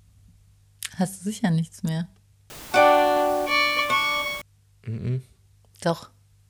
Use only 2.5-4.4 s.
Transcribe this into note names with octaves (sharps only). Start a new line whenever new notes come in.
D4 F#4 D5 G5
D5 C#6
D4 C#6